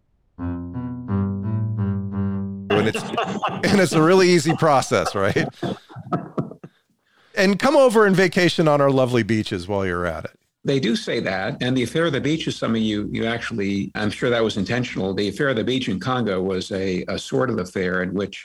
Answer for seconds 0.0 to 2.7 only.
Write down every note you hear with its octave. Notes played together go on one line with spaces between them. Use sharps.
F2
B2
G2
A2
G2
G2